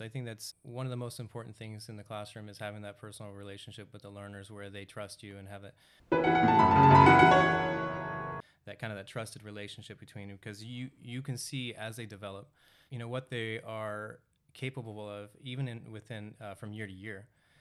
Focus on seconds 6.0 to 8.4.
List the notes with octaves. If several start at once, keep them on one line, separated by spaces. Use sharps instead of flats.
E3 B4
F#5
E3
F#5
A2
A5
F#2 B5
A5
C#3
A5
F#2 B5
E3 F#5
F#5
E3
C#5